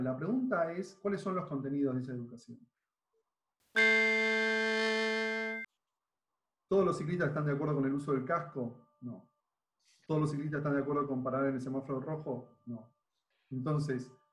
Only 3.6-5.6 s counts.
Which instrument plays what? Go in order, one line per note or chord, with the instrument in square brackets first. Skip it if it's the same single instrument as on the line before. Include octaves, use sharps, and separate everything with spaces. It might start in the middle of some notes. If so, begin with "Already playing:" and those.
[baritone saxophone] A3 [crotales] G6 C7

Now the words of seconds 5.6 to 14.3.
¿Todos los ciclistas están de acuerdo con el uso del casco? No. ¿Todos los ciclistas están de acuerdo con parar en el semáforo rojo? No. Entonces,